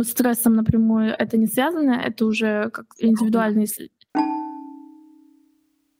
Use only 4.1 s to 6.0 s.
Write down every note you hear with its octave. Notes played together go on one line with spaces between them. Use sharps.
C#4 D#4 A5